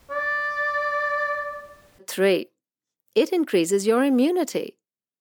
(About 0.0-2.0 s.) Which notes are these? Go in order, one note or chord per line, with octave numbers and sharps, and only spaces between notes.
D5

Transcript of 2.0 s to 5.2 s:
three, it increases your immunity.